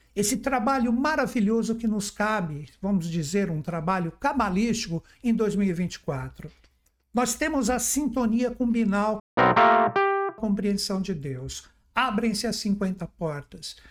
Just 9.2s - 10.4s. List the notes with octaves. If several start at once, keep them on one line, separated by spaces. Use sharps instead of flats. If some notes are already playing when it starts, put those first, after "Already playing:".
B1 B3 C4 A#4
A3 A#3 F4 G4 A4 A#4
G4